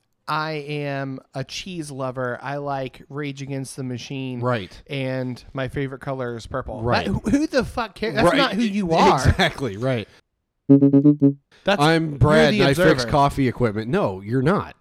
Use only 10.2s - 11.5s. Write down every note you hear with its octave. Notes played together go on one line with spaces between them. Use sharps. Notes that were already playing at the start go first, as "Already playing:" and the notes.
C#3
C#3
C#3
D3
C#3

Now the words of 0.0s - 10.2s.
"I am a cheese lover. I like Rage Against the Machine." Right. And my favorite color is purple. Right. That- who, the fuck cares? That's Right. not who you are. Exactly, right.